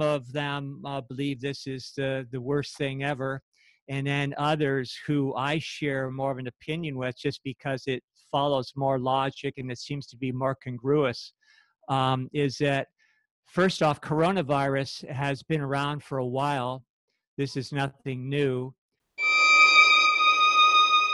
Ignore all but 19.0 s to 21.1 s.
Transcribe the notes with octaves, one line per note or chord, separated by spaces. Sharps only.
D#6 D7
D#6